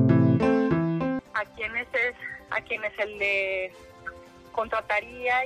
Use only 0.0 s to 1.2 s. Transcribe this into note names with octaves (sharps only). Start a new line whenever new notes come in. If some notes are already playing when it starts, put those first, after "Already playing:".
Already playing: A2 C3
E3
A3 C4
E3
C4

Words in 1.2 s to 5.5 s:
a quienes es a quienes el de contrataría